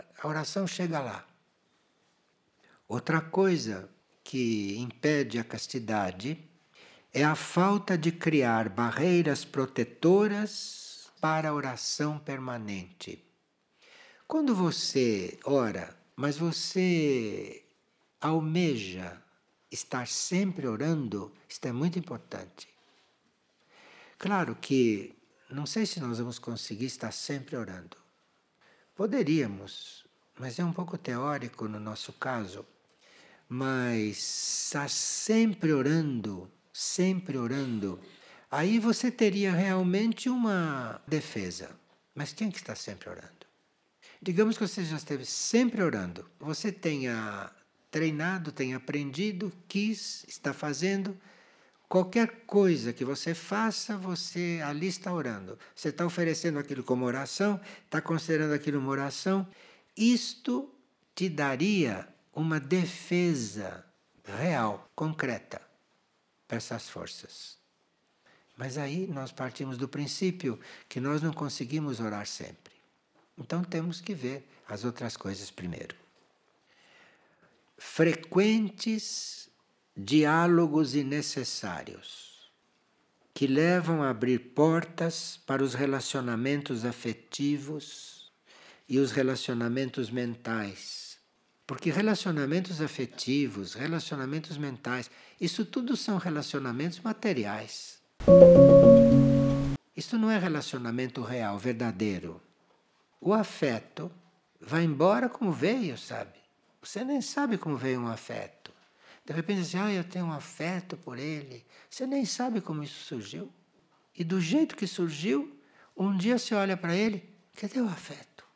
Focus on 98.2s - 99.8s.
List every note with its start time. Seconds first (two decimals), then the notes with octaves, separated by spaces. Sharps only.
98.28 F3 C#5
98.41 C5
98.55 C#3 C#5
98.69 C#5
98.83 A#3 C#5
99.10 C#3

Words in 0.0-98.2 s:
a oração chega lá. Outra coisa que impede a castidade é a falta de criar barreiras protetoras para a oração permanente. Quando você ora, mas você almeja estar sempre orando, isto é muito importante. Claro que não sei se nós vamos conseguir estar sempre orando. Poderíamos, mas é um pouco teórico no nosso caso. Mas estar sempre orando, sempre orando, aí você teria realmente uma defesa. Mas quem que está sempre orando? Digamos que você já esteve sempre orando. Você tem a treinado, tem aprendido, quis, está fazendo. Qualquer coisa que você faça, você ali está orando. Você está oferecendo aquilo como oração, está considerando aquilo uma oração. Isto te daria uma defesa real, concreta, para essas forças. Mas aí nós partimos do princípio que nós não conseguimos orar sempre. Então temos que ver as outras coisas primeiro frequentes diálogos necessários que levam a abrir portas para os relacionamentos afetivos e os relacionamentos mentais. Porque relacionamentos afetivos, relacionamentos mentais, isso tudo são relacionamentos materiais.